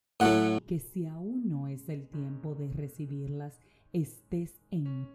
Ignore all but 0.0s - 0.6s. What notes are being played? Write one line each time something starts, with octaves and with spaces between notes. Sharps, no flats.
A2 F#3 A3 F#5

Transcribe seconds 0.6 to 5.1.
que si aún no es el tiempo de recibirlas, estés en